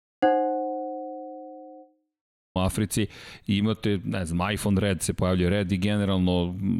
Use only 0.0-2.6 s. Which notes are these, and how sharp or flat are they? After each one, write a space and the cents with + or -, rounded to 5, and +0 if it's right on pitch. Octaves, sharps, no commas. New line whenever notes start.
D#4 -20 C5 +15 F#5 +0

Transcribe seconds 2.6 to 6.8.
u Africi, imate, ne znam, iPhone Red se pojavljuje Red i generalno